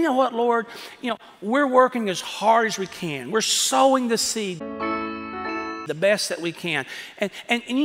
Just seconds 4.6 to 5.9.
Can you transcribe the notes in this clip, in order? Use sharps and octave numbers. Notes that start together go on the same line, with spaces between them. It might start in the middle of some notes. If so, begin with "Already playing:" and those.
Already playing: A3 C#4
E4 A4 C#6 E6 A6 C#7
F#4
E4 A4 A6 C#7 E7